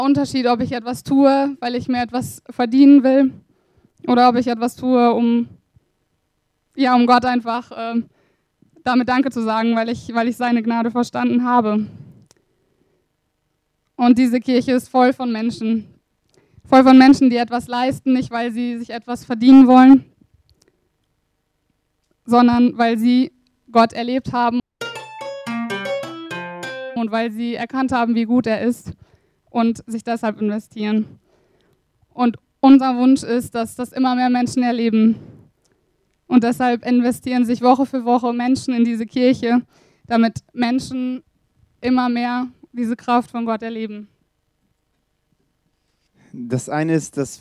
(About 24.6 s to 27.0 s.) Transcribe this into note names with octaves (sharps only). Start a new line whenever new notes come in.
A#4
A5
C#5
A#3
G3
C#5
E4
F3
C4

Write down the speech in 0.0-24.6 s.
Unterschied, ob ich etwas tue, weil ich mir etwas verdienen will, oder ob ich etwas tue, um, ja, um Gott einfach äh, damit Danke zu sagen, weil ich, weil ich seine Gnade verstanden habe. Und diese Kirche ist voll von Menschen. Voll von Menschen, die etwas leisten, nicht weil sie sich etwas verdienen wollen, sondern weil sie Gott erlebt haben